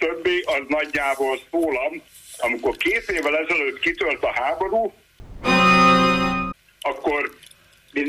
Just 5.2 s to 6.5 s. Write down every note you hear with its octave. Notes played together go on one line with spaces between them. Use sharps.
C2 F#3 C4 D#6